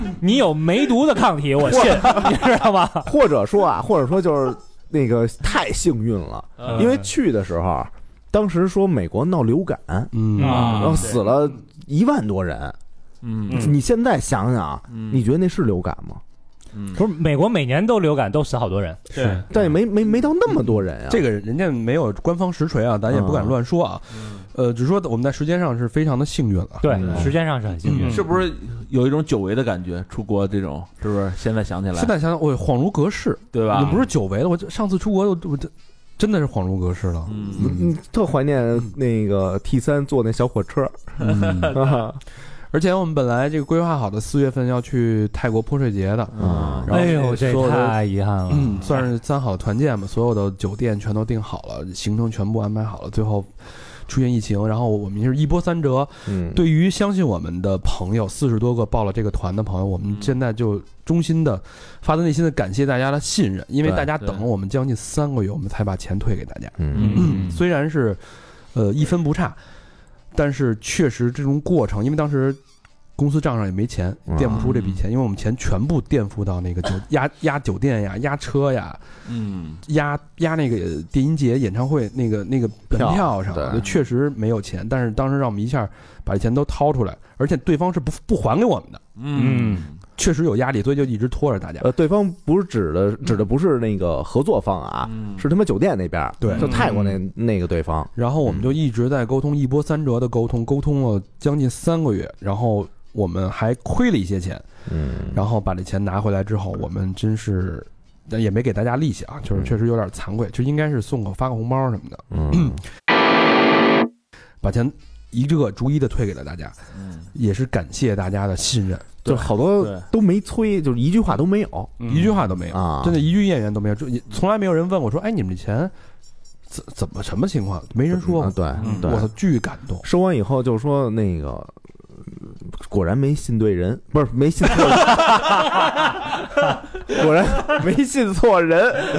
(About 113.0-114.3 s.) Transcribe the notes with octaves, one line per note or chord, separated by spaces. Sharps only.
A#3 C#4 E4 G4 A4 B4